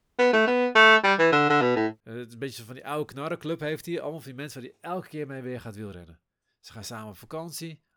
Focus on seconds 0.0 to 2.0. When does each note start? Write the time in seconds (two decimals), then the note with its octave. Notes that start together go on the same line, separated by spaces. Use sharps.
0.19 B3
0.33 A3
0.47 B3
0.75 A3
1.04 G3
1.19 E3
1.32 D3
1.50 D3
1.61 B2
1.76 A2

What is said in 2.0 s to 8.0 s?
Het is een beetje van die oude knarrenclub heeft hij. Allemaal van die mensen waar hij elke keer mee weer gaat wielrennen. Ze gaan samen op vakantie.